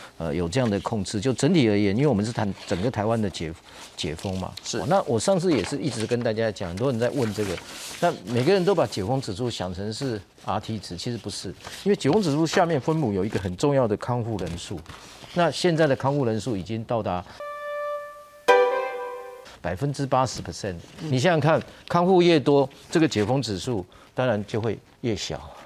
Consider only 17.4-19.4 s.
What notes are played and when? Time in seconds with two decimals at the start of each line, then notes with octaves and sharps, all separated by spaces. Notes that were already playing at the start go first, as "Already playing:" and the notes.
Already playing: D5
18.48 G4 B4 D5
18.71 C5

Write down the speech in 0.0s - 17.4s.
呃有这样的控制。就整体而言，因为我们是谈整个台湾的解解封嘛。是。那我上次也是一直跟大家讲，很多人在问这个，那每个人都把解封指数想成是 RT 值，其实不是，因为解封指数下面分母有一个很重要的康复人数。那现在的康复人数已经到达